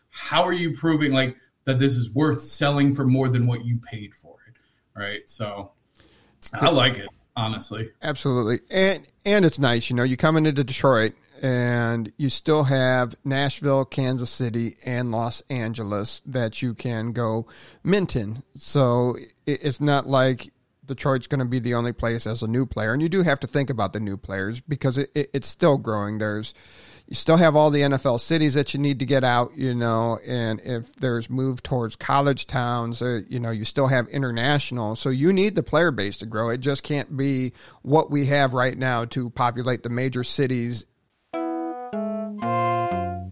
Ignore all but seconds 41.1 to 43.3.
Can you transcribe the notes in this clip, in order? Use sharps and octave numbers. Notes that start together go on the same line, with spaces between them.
B3 E4
G#3 A3
A#2 F4 C5 C6
F#2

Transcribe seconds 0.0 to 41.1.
How are you proving like that this is worth selling for more than what you paid for it? Right? So I like it, honestly. Absolutely. And and it's nice, you know, you come into Detroit and you still have Nashville, Kansas City, and Los Angeles that you can go mint in. So it's not like Detroit's going to be the only place as a new player, and you do have to think about the new players because it, it, it's still growing. There's you still have all the NFL cities that you need to get out, you know, and if there's move towards college towns, uh, you know, you still have international. So you need the player base to grow. It just can't be what we have right now to populate the major cities